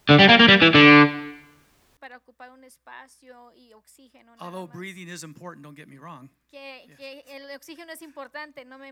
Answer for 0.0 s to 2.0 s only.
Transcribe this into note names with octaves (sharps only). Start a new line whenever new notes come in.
D3
G3
A#3
A#3
G3
E3
D3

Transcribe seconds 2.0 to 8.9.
para ocupar un espacio y oxígeno. Although más. breathing is important, don't get me wrong, que, que el oxígeno es importante, no me